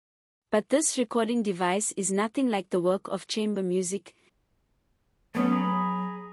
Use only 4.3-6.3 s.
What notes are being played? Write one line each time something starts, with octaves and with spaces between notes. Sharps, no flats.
F#3 A3 B3 C#4
G#4 A#5 B5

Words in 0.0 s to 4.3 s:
But this recording device is nothing like the work of chamber music,